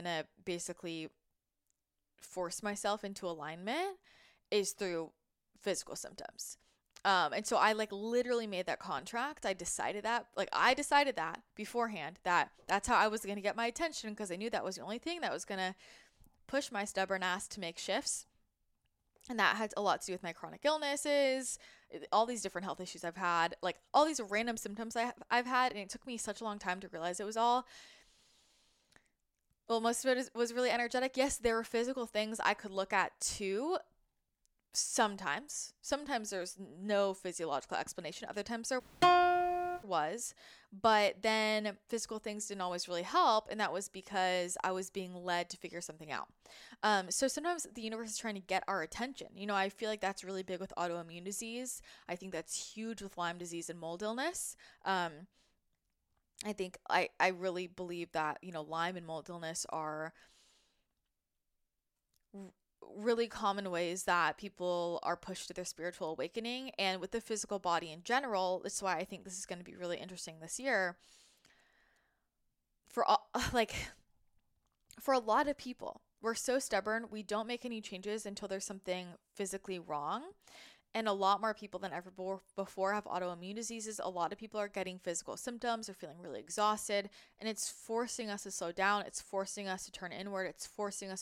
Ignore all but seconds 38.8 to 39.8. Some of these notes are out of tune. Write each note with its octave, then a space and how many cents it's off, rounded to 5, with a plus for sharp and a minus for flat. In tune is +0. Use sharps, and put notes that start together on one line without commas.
F4 +30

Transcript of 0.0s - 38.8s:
to basically force myself into alignment is through physical symptoms. Um, and so I like literally made that contract. I decided that, like, I decided that beforehand that that's how I was going to get my attention because I knew that was the only thing that was going to push my stubborn ass to make shifts and that had a lot to do with my chronic illnesses all these different health issues i've had like all these random symptoms I have, i've had and it took me such a long time to realize it was all well most of it was really energetic. Yes there were physical things i could look at too sometimes. Sometimes there's no physiological explanation. Other times there